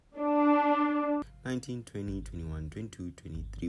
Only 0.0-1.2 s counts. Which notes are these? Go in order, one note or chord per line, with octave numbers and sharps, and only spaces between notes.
D4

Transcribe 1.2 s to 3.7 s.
19, 20, 21, 22, 23.